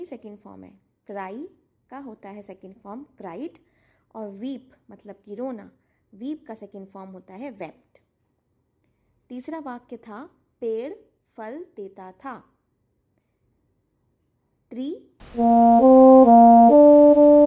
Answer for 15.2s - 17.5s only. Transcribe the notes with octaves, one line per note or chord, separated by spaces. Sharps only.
A#3
C4
A#3
D4
D4